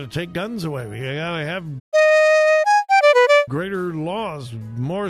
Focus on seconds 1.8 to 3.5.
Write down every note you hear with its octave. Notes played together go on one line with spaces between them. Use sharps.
D#5
G#5
G5
D5
B4
D5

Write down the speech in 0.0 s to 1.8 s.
to take guns away. We got to have